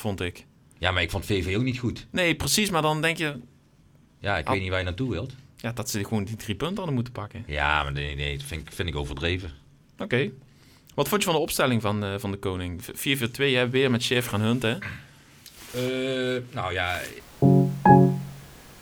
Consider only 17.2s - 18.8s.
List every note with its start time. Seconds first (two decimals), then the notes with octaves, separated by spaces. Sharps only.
17.42 C#3 F#3
17.85 C#3 F#3 G#5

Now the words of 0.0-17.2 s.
vond ik. Ja, maar ik vond VV ook niet goed. Nee, precies, maar dan denk je Ja, ik weet niet waar je naartoe wilt. ja, dat ze gewoon die drie punten hadden moeten pakken. Ja, maar nee, nee dat vind ik, vind ik overdreven. Oké. Wat vond je van de opstelling van, eh, van de koning? 4-4-2, hè, weer met chef gaan hunten. Eh, nou ja,